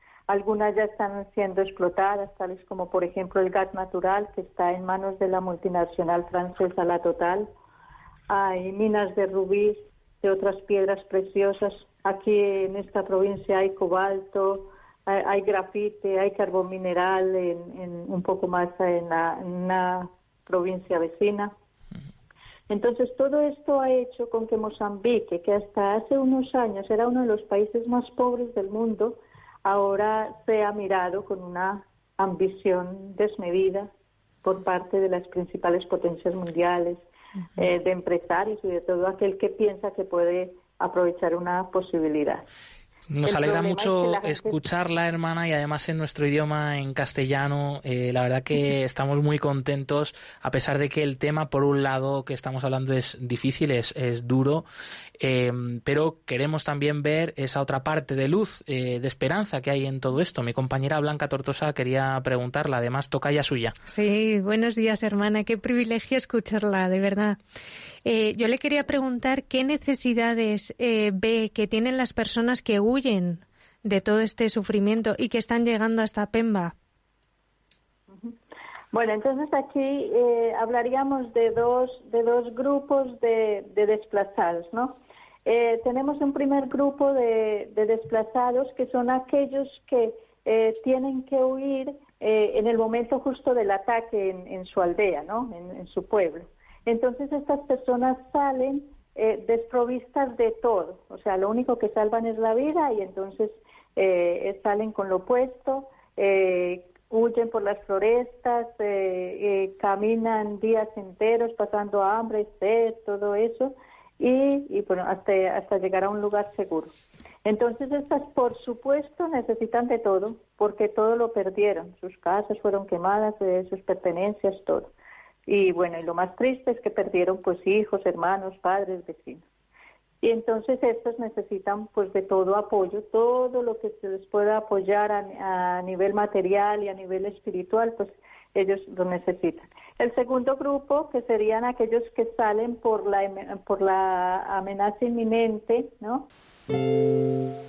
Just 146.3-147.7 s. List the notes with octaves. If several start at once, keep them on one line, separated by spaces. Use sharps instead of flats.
C3 A4 F5